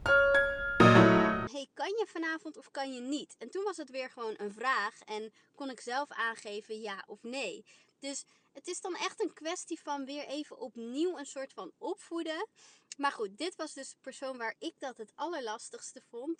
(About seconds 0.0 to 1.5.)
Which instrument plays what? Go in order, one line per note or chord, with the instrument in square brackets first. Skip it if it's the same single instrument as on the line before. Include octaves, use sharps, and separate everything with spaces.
[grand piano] C#5 F6
G#6
[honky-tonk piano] A#2 F#3 [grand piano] D#5 D#6
[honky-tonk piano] F#3 A3 E4